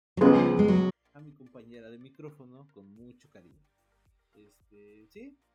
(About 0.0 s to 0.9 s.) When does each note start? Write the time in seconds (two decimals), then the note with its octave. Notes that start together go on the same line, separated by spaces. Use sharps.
0.17 F#3
0.21 C#2 C#3 F3 G#3 B3
0.59 G#3
0.68 F#3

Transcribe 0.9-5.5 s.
a mi compañera de micrófono con mucho cariño. Este, sí,